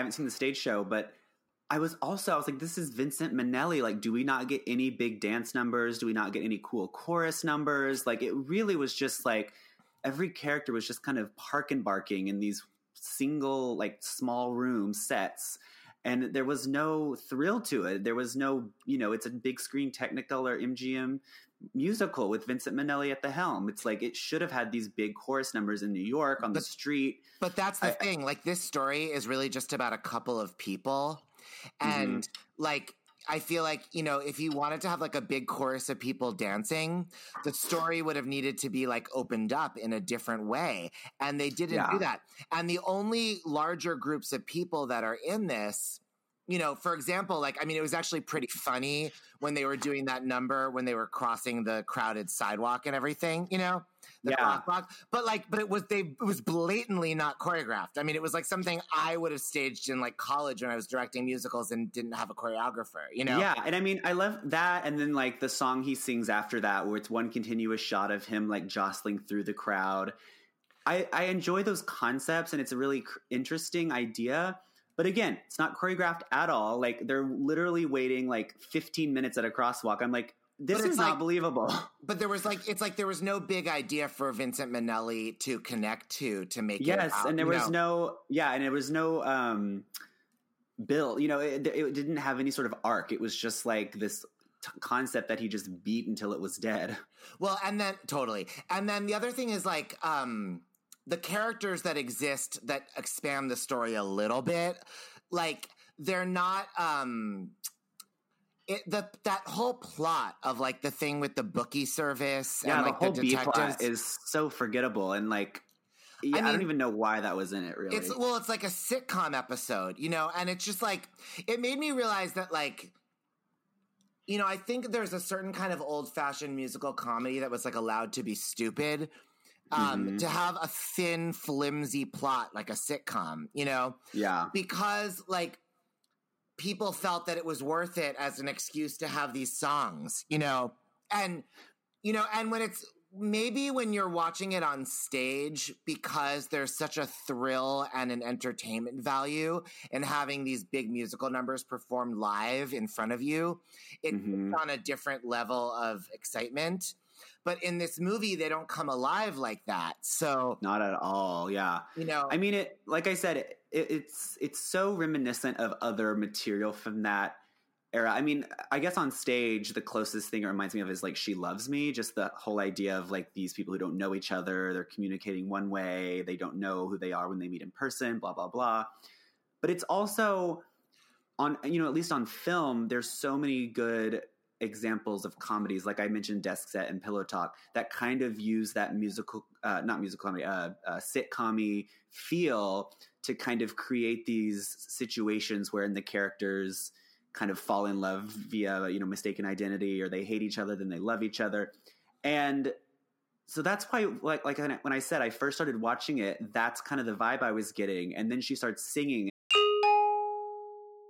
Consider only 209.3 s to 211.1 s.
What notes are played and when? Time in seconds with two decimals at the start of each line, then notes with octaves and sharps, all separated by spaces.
209.51 G#4 D#6 D#7 F7
209.83 G#5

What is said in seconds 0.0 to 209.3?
haven't seen the stage show, but I was also I was like, this is Vincent Minnelli. Like, do we not get any big dance numbers? Do we not get any cool chorus numbers? Like, it really was just like every character was just kind of park and barking in these single like small room sets. And there was no thrill to it. There was no, you know, it's a big screen technical or MGM musical with Vincent Minnelli at the helm. It's like it should have had these big chorus numbers in New York on the street. But that's the thing. Like this story is really just about a couple of people. And Mm-hmm. like I feel like, you know, if you wanted to have like a big chorus of people dancing, the story would have needed to be like opened up in a different way. And they didn't Yeah. do that. And the only larger groups of people that are in this you know, for example, like I mean, it was actually pretty funny when they were doing that number when they were crossing the crowded sidewalk and everything. You know, the Yeah. crosswalk. But like, but it was they it was blatantly not choreographed. I mean, it was like something I would have staged in like college when I was directing musicals and didn't have a choreographer. You know, Yeah, and I mean, I love that, and then like the song he sings after that, where it's one continuous shot of him like jostling through the crowd. I, I enjoy those concepts, and it's a really cr- interesting idea. But again, it's not choreographed at all. Like they're literally waiting like 15 minutes at a crosswalk. I'm like, this But is not like- believable. But there was like it's like there was no big idea for Vincent Minnelli to connect to to make it. yes, out, and there was know? no yeah, and there was no um bill. You know, it, it didn't have any sort of arc. It was just like this t- concept that he just beat until it was dead. Well, and then totally. And then the other thing is like um the characters that exist that expand the story a little bit, like they're not um it, the that whole plot of like the thing with the bookie service Yeah, and the whole the detectives plot is so forgettable, and like, yeah, I, mean- don't even know why that was in it. Really, It's well, it's like a sitcom episode, you know, and it's just like it made me realize that like you know, I think there's a certain kind of old-fashioned musical comedy that was like allowed to be stupid. Um, Mm-hmm. to have a thin, flimsy plot like a sitcom, you know, yeah, because like people felt that it was worth it as an excuse to have these songs, you know, and you know, and when it's maybe when you're watching it on stage because there's such a thrill and an entertainment value in having these big musical numbers performed live in front of you, it's mm-hmm. on a different level of excitement. But in this movie, they don't come alive like that. So, not at all. Yeah, you know, I mean, it. Like I said, it, it's it's so reminiscent of other material from that era. I mean, I guess on stage, the closest thing it reminds me of is like "She Loves Me." Just the whole idea of like these people who don't know each other, they're communicating one way, they don't know who they are when they meet in person, blah blah blah. But it's also on you know at least on film, there's so many good examples of comedies like i mentioned desk set and pillow talk that kind of use that musical uh, not musical comedy uh, uh, sitcom feel to kind of create these situations wherein the characters kind of fall in love via you know mistaken identity or they hate each other then they love each other. And so that's why like like when I- when i said i first started watching it that's kind of the vibe i was getting. And then she starts singing